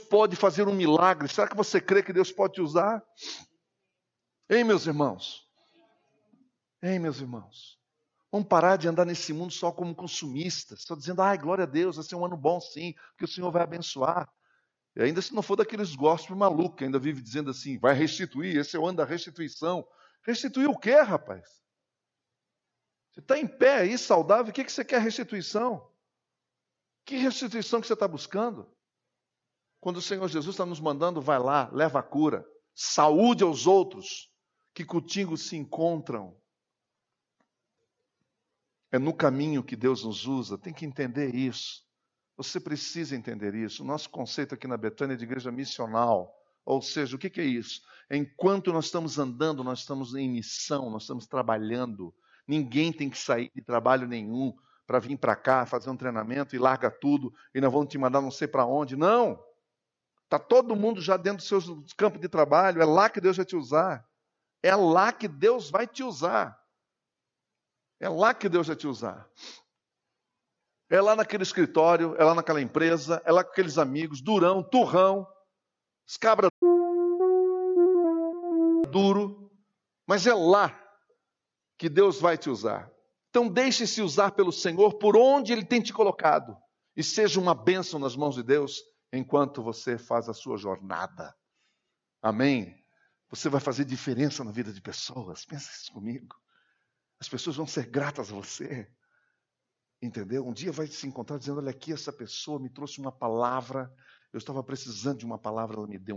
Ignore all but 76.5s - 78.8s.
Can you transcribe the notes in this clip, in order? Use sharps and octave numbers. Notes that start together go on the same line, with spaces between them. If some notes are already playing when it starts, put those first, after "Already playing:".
F4
F#4
F4
F#4
F4
E4
F4
F4
E4